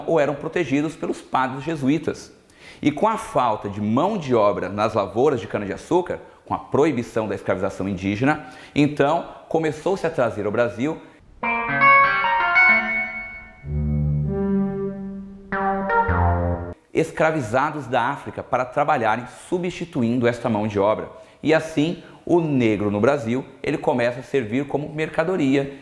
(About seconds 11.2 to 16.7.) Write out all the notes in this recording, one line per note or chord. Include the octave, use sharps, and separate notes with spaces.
A#3
C#3
C#5
G3
A#5
F4
F#5
A3
D2
G3
G3
A#4
F2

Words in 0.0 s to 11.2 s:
ou eram protegidos pelos padres jesuítas. E com a falta de mão de obra nas lavouras de cana-de-açúcar, com a proibição da escravização indígena, então começou-se a trazer ao Brasil